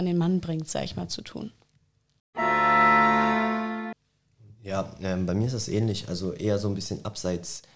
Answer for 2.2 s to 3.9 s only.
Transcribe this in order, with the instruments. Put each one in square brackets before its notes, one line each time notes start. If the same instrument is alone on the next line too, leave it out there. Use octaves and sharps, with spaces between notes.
[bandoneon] D2 E5 A#5 [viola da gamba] A3 F4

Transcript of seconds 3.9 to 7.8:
Ja, ähm, bei mir ist das ähnlich, also eher so ein bisschen abseits